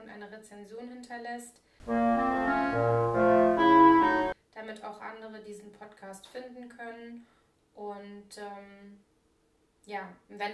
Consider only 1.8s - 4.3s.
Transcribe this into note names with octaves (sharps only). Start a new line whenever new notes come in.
A#2 A#3
C4
F3 A3
C#4
A#2
F3 A3
C#3 E4
E4
F#3 A3 D#4